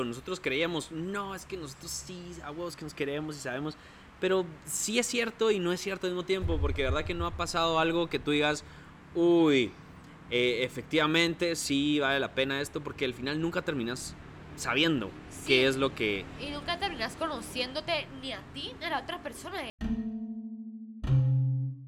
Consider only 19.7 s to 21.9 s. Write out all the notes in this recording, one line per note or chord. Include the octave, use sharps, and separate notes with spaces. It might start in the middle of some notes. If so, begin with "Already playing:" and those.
A3 A#3
C3 C#4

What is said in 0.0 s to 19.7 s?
Nosotros creíamos, no, es que nosotros sí, a huevos que nos queremos y sabemos. Pero sí es cierto y no es cierto al mismo tiempo, porque de verdad que no ha pasado algo que tú digas, uy, eh, efectivamente sí vale la pena esto, porque al final nunca terminas sabiendo Sí. qué es lo que... Y nunca terminas conociéndote ni a ti ni a la otra persona.